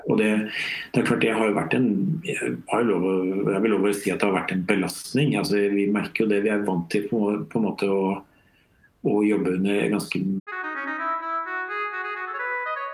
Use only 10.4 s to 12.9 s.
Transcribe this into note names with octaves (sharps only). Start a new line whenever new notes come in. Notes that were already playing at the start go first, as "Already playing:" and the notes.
G#4
F#4
D#4
C#4
D#4
E4
E4
F#4
G#4
F#4
G#4
F#4
A4
C#5
B4
D#5
C#5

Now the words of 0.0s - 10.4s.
Og det, det er klart det har jo vært en jeg, har lov, jeg vil lov å si at det har vært en belastning. Altså, vi merker jo det. Vi er vant til på, på en måte å, å, jobbe under ganske,